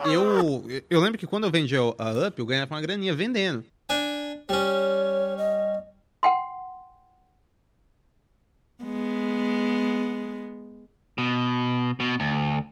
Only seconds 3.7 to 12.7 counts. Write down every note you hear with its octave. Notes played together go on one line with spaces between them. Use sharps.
D4 G#5
G3 C#4 C#5
D#5
F#5 G5 C6
G#3 B3
B2
B2
D2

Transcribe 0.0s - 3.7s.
Eu, eu lembro que quando eu vendia a Up, eu ganhava uma graninha vendendo.